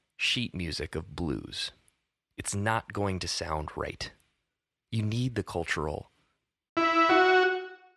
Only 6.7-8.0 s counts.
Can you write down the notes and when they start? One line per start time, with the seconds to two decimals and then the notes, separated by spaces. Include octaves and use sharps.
6.77 E4
7.09 F#4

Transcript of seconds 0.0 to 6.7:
sheet music of blues it's not going to sound right. You need the cultural